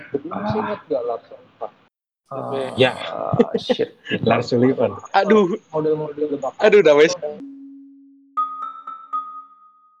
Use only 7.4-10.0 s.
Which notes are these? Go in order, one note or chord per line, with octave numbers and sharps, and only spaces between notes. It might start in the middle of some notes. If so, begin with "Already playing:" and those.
Already playing: C#4
D#6
E6
E6
D#6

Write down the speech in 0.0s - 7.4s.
Gak Ivan? Ah, Ya. shit. Lars Sullivan. Aduh, Model-model aduh namanya